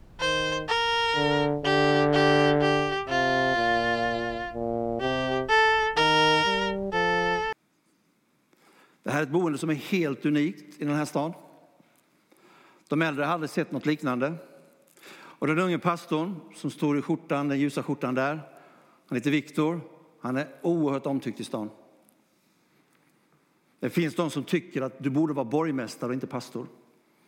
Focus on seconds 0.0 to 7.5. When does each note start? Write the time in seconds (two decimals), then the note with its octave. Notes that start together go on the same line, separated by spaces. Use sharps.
0.20 D#3 C5
0.69 A#4
1.16 D3
1.65 D3 G4
2.13 G4
2.61 G4
3.09 C3 F4
3.57 A#2
4.53 A#2
5.01 C3 G4
5.49 A4
5.97 D#3 A#4
6.45 G3
6.93 F3 A4